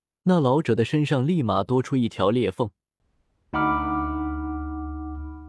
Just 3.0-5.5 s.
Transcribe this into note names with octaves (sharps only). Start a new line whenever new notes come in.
D2 D#4 F#5 B5 D6 F6